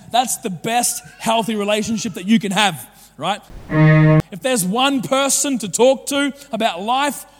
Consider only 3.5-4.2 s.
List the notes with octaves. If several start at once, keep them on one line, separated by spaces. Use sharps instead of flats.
D#3